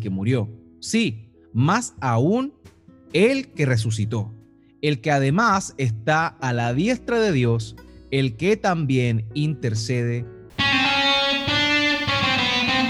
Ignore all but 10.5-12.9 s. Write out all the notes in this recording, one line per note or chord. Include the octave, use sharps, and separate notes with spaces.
C#4
C4
C#4
D4
C#4
C4
B3
C4